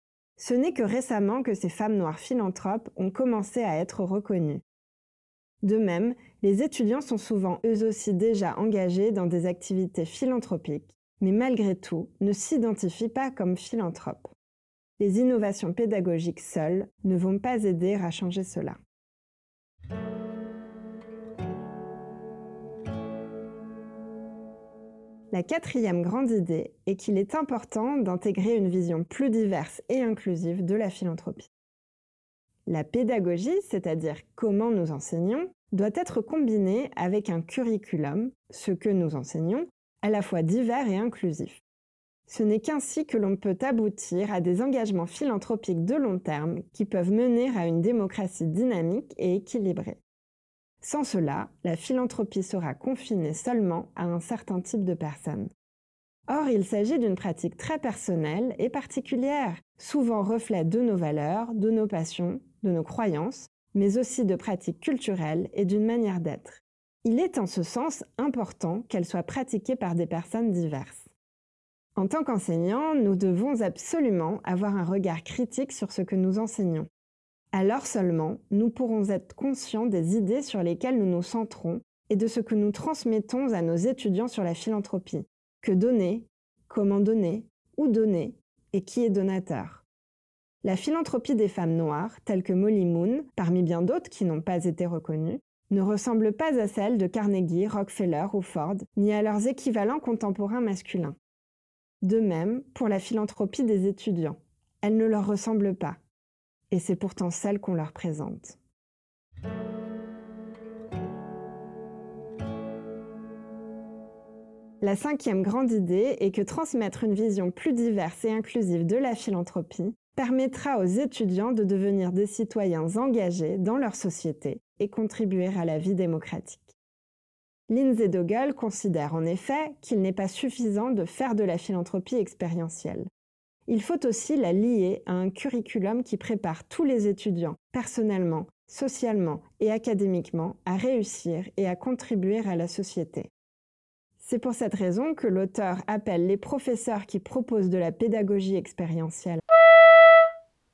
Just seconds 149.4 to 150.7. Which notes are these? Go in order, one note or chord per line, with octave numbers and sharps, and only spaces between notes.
E5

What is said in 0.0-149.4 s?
Ce n'est que récemment que ces femmes noires philanthropes ont commencé à être reconnues. De même, les étudiants sont souvent eux aussi déjà engagés dans des activités philanthropiques, mais malgré tout ne s'identifient pas comme philanthropes. Les innovations pédagogiques seules ne vont pas aider à changer cela. La quatrième grande idée est qu'il est important d'intégrer une vision plus diverse et inclusive de la philanthropie. La pédagogie, c'est-à-dire comment nous enseignons, doit être combinée avec un curriculum, ce que nous enseignons, à la fois divers et inclusif. Ce n'est qu'ainsi que l'on peut aboutir à des engagements philanthropiques de long terme qui peuvent mener à une démocratie dynamique et équilibrée. Sans cela, la philanthropie sera confinée seulement à un certain type de personnes. Or, il s'agit d'une pratique très personnelle et particulière, souvent reflet de nos valeurs, de nos passions, de nos croyances, mais aussi de pratiques culturelles et d'une manière d'être. Il est en ce sens important qu'elle soit pratiquée par des personnes diverses. En tant qu'enseignants, nous devons absolument avoir un regard critique sur ce que nous enseignons. Alors seulement, nous pourrons être conscients des idées sur lesquelles nous nous centrons et de ce que nous transmettons à nos étudiants sur la philanthropie. Que donner, comment donner, où donner et qui est donateur. La philanthropie des femmes noires, telle que Molly Moon, parmi bien d'autres qui n'ont pas été reconnues, ne ressemble pas à celle de Carnegie, Rockefeller ou Ford, ni à leurs équivalents contemporains masculins. De même, pour la philanthropie des étudiants, elle ne leur ressemble pas et c'est pourtant celle qu'on leur présente. La cinquième grande idée est que transmettre une vision plus diverse et inclusive de la philanthropie permettra aux étudiants de devenir des citoyens engagés dans leur société et contribuer à la vie démocratique. Lindsay Doggle considère en effet qu'il n'est pas suffisant de faire de la philanthropie expérientielle. Il faut aussi la lier à un curriculum qui prépare tous les étudiants, personnellement, socialement et académiquement, à réussir et à contribuer à la société. C'est pour cette raison que l'auteur appelle les professeurs qui proposent de la pédagogie expérientielle